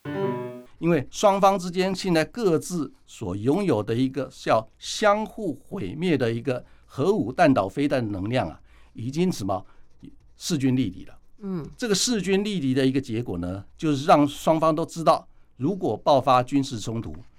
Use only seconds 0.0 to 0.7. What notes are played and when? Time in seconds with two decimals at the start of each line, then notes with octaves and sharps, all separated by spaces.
0.05 D3
0.14 G3
0.23 B2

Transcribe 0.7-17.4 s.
因为双方之间现在各自所拥有的一个叫相互毁灭的一个核武弹道飞弹的能量啊，已经什么势均力敌了。嗯，这个势均力敌的一个结果呢，就是让双方都知道，如果爆发军事冲突，